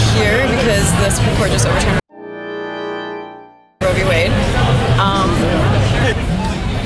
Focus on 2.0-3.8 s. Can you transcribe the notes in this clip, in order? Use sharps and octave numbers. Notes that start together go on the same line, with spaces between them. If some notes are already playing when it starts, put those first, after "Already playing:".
A#1 G#3 D4 E4 G5 A5